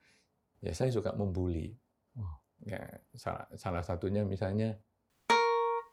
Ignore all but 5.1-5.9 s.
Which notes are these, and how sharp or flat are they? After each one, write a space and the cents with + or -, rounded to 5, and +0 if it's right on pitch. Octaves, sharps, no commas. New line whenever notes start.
A#4 +0 C#6 +0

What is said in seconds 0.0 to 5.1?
Ya saya suka membuli. Oh. Ya, salah, salah satunya misalnya